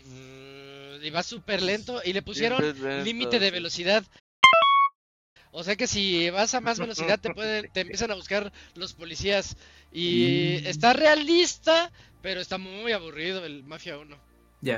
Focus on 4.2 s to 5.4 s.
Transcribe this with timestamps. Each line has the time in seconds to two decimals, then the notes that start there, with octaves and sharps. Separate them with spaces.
4.44 C6
4.53 E5
4.62 C#6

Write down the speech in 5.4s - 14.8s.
O sea que si vas a más velocidad te pueden, te empiezan a buscar los policías. Y Mm. está realista, pero está muy aburrido el Mafia 1. Ya.